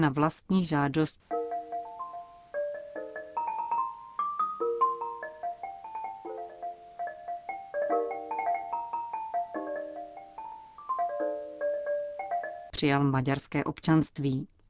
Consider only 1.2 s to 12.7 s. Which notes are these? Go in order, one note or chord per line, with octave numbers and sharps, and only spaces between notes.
D#4 A#4 F5
F5
F5
A5
C6
F5
D5
D#5
D#4 A4 C5 D#5
D#5
A#5
A5
A#5
A#5
C6
D6
D#6
F4 A#4
C6
A#5
D#5
F5
G5
A5
A5
G5
F4 A4 C5 G5
F5
D#5
F5
F5
D#5
F5
G5
D5
D#5
D#4 G4 A#4 F5
G5
A5
G5
F5
G5
A#5
A#5
A5
F5
D#4 G4 C5 D#5
D5
D#5
F5
G5
A5
A#5
A5
D6
C6
F5
D5
D#4 A4 C5 D5
D5
D#5
D5
G5
F5
D#5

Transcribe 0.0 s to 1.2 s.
na vlastní žádost